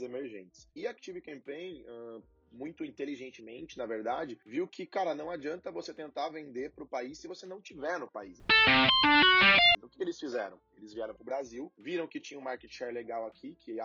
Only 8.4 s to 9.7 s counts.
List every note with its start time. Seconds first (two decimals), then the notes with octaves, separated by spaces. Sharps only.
8.50 A4
8.68 C3
8.90 C6
9.04 D4
9.22 F#4
9.41 G3
9.58 F5